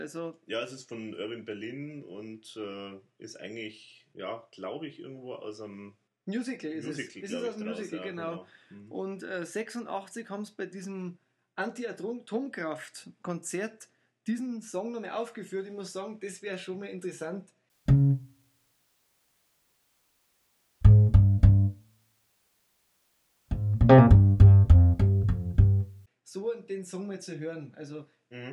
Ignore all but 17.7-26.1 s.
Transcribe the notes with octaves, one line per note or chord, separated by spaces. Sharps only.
C#3
G#2
G2
G2
G#2
A#2
C3
A#2
G2
G2
F2
G2
F2
G2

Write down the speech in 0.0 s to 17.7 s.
Also ja, es ist von Irving Berlin und äh, ist eigentlich, ja, glaube ich, irgendwo aus einem Musical ist Musical, es. Es ist aus dem Musical, ja, genau. genau. Mhm. Und äh, 86 haben sie bei diesem Anti-Atomkraft-Konzert diesen Song nochmal aufgeführt. Ich muss sagen, das wäre schon mal interessant,